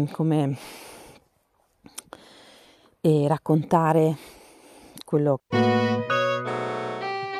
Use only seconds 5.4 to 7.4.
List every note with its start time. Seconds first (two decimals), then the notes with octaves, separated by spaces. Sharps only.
5.53 A2 A3 A#3 F#4 B4 D#5
6.10 B2 C#5 D#6 F#6
6.45 G#2 F#3 A3
7.01 G4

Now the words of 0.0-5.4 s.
come eh, raccontare quello